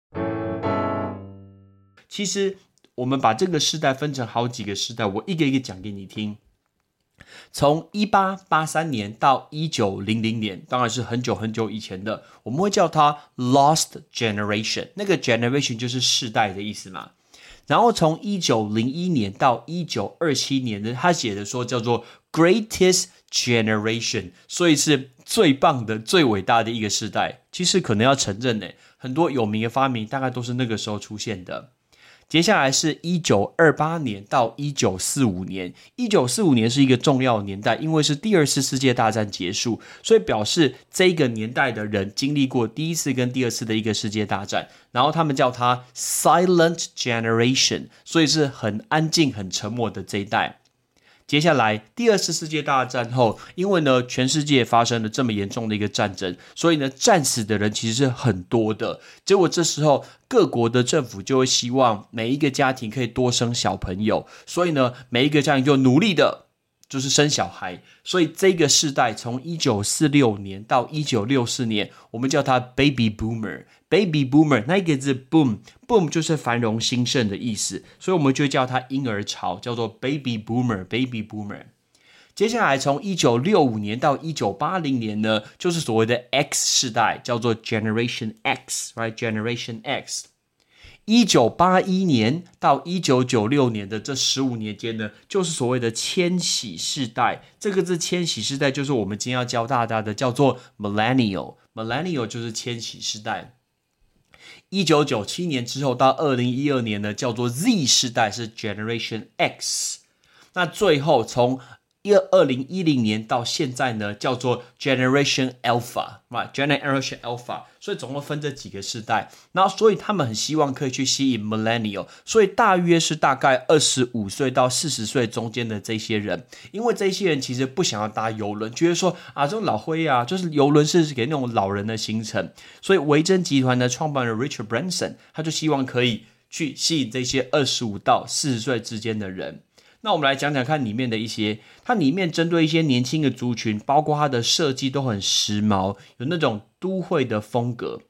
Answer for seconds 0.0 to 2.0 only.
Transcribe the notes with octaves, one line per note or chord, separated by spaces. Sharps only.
F#2 A2 E3 A3
G2 B2 G#3 C#4 E4 A4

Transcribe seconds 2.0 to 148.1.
其实我们把这个世代分成好几个世代，我一个一个讲给你听。从一八八三年到一九零零年，当然是很久很久以前的，我们会叫它 Lost Generation。那个 Generation 就是世代的意思嘛。然后从一九零一年到一九二七年呢，他写的说叫做 Greatest Generation，所以是最棒的、最伟大的一个时代。其实可能要承认呢，很多有名的发明大概都是那个时候出现的。接下来是一九二八年到一九四五年。一九四五年是一个重要年代，因为是第二次世界大战结束，所以表示这个年代的人经历过第一次跟第二次的一个世界大战，然后他们叫它 Silent Generation，所以是很安静、很沉默的这一代。接下来，第二次世界大战后，因为呢，全世界发生了这么严重的一个战争，所以呢，战死的人其实是很多的。结果这时候，各国的政府就会希望每一个家庭可以多生小朋友，所以呢，每一个家庭就努力的。就是生小孩，所以这个世代从一九四六年到一九六四年，我们叫它 baby boomer。baby boomer 那一个字 boom boom 就是繁荣兴盛的意思，所以我们就叫它婴儿潮，叫做 baby boomer baby boomer。接下来从一九六五年到一九八零年呢，就是所谓的 X 世代，叫做 Generation X，right Generation X。一九八一年到一九九六年的这十五年间呢，就是所谓的千禧世代。这个字“千禧世代”就是我们今天要教大家的，叫做 millennial。millennial 就是千禧世代。一九九七年之后到二零一二年呢，叫做 Z 世代，是 Generation X。那最后从 一二零一零年到现在呢，叫做 Generation Alpha，right？Generation Alpha，所以总共分这几个世代。然后，所以他们很希望可以去吸引 Millennial，所以大约是大概二十五岁到四十岁中间的这些人，因为这些人其实不想要搭游轮，觉得说啊，这种老灰啊，就是游轮是给那种老人的行程。所以维珍集团的创办人 Richard Branson，他就希望可以去吸引这些二十五到四十岁之间的人。那我们来讲讲看里面的一些，它里面针对一些年轻的族群，包括它的设计都很时髦，有那种都会的风格。